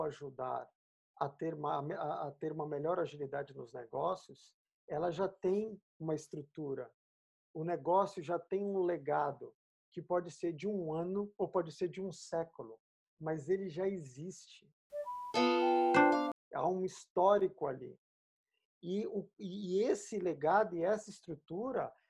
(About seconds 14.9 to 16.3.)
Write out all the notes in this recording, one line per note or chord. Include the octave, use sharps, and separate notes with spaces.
D5
B5
B3 F4 A4 D#6
G5
D4 C5
F5 D6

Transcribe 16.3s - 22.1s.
Há um histórico ali. E, o, e esse legado e essa estrutura